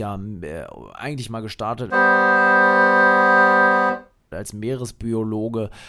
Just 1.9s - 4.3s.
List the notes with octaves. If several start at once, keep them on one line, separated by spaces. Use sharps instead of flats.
G3 B3 C5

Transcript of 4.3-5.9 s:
als Meeresbiologe